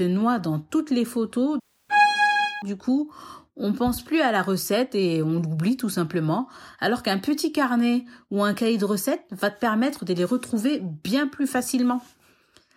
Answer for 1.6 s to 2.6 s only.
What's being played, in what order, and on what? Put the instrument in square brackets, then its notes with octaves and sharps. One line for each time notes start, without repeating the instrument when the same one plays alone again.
[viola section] G#5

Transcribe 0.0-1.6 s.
noient dans toutes les photos,